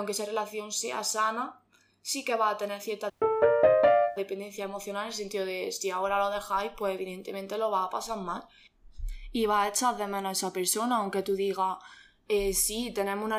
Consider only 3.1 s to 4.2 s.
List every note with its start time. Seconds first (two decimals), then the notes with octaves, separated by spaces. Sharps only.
3.22 A4
3.42 A#4 D5
3.63 C5 D#5
3.83 D5 F5